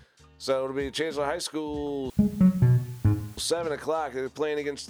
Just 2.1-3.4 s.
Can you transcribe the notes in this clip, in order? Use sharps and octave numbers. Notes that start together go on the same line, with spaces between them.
G#3
F#3
B2
G#2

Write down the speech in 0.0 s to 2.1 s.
So it'll be Chancellor High School,